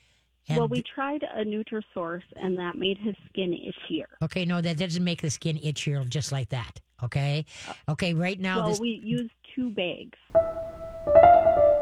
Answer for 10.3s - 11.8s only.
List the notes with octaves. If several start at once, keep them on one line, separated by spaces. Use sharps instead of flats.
E5
D5
E5
F5
E5
E5
D5